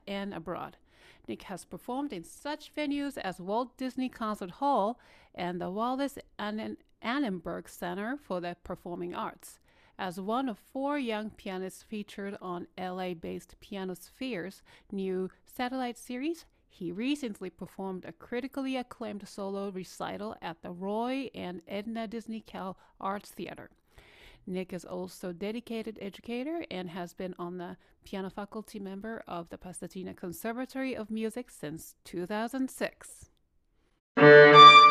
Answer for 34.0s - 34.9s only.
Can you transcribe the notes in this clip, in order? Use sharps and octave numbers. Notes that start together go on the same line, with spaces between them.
D3
D6